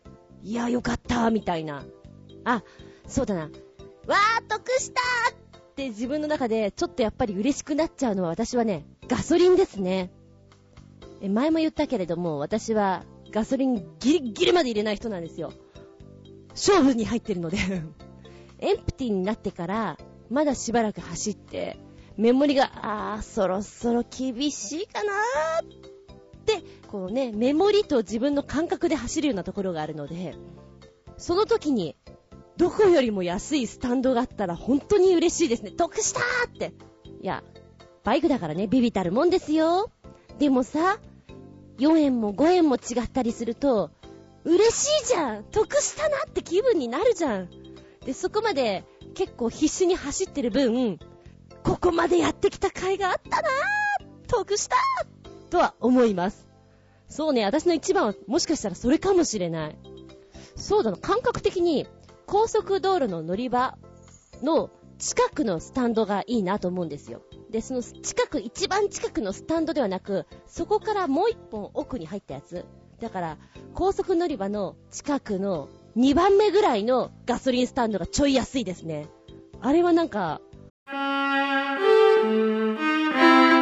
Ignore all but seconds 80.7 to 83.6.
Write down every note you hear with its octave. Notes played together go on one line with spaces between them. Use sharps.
C#4
G4 A4
A3
D#4
C4 E4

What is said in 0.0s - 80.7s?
いや、よかったみたいな。あ、そうだな。わー、得したーって自分の中でちょっとやっぱり嬉しくなっちゃうのは私はね、ガソリンですね。前も言ったけれども、私はガソリンギリギリまで入れない人なんですよ。勝負に入ってるのでエンプティになってから、まだしばらく走って、メモリが、あー、そろそろ厳しいかなーって、こうね、メモリと自分の感覚で走るようなところがあるので、その時に、どこよりも安いスタンドがあったら本当に嬉しいですね。得したーって。いや、バイクだからね、ビビたるもんですよ。でもさ、4円も5円も違ったりすると、嬉しいじゃん得したなって気分になるじゃんで、そこまで結構必死に走ってる分、ここまでやってきた甲斐があったなぁ得したとは思います。そうね、私の一番はもしかしたらそれかもしれない。そうだな、感覚的に、高速道路の乗り場の近くのスタンドがいいなと思うんですよ。で、その近く、一番近くのスタンドではなく、そこからもう一本奥に入ったやつ。だから、高速乗り場の近くの2番目ぐらいのガソリンスタンドがちょい安いですね。あれはなんか、